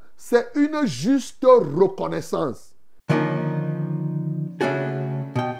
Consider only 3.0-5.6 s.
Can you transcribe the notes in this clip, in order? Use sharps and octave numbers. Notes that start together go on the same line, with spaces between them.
D3 D#3 F3 A#3 C#4 D#4
C#3 A3 C#4 D4 F#4 G#4
B2 G5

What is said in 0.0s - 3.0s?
c'est une juste reconnaissance.